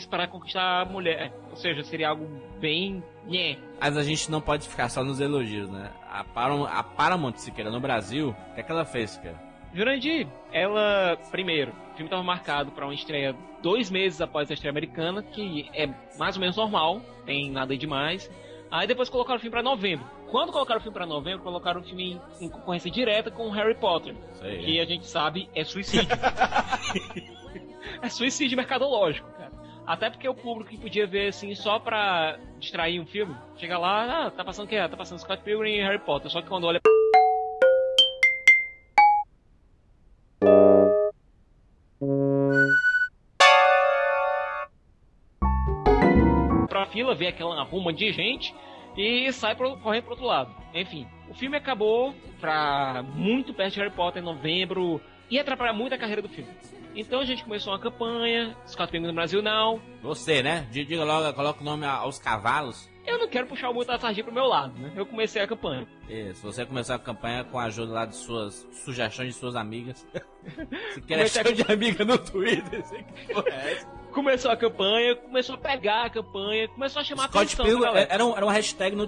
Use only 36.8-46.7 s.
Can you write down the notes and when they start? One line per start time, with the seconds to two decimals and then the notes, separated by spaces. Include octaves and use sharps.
36.85 A4
37.14 F#5
37.62 C5
37.98 G7
38.23 C7
38.48 C7
38.98 G#5
40.42 G2 G#4 D#5
42.02 C#3
42.50 F#6
43.40 C#5 D5 F5 F#5 A5 D#6
45.42 C2 A5 C#6
45.67 D3 G4
45.86 G1 C4 C#4 G#4 A#4 F#5
46.02 F3 G3 B3 C#4 F4 B4 B6
46.15 E1 C#2 E3 G3 A#4
46.50 E2 A2 C#6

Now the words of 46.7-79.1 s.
pra fila, vê aquela ruma de gente e sai pro, correndo pro outro lado. Enfim, o filme acabou pra muito perto de Harry Potter em novembro e atrapalhar muito a carreira do filme. Então a gente começou uma campanha, Scott Pilgrim no Brasil não. Você, né? Diga logo, coloca o nome aos cavalos. Eu não quero puxar muito a sardinha pro meu lado, né? Eu comecei a campanha. Isso, você começar a campanha com a ajuda lá de suas sugestões de suas amigas. Se quer achar de amiga no Twitter, sei que. Começou a campanha, começou a pegar a campanha, começou a chamar Scott atenção Pilgrim, era, um, era uma hashtag no